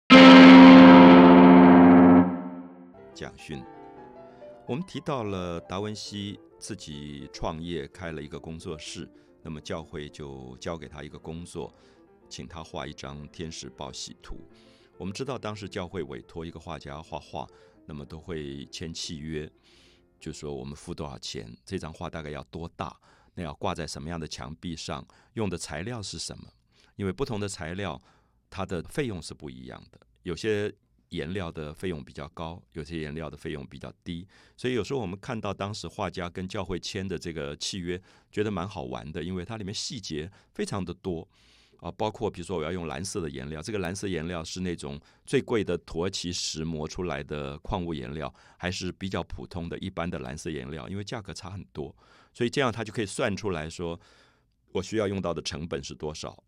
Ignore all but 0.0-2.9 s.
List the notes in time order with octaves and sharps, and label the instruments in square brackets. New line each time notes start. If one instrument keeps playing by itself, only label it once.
[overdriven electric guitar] F#2 C4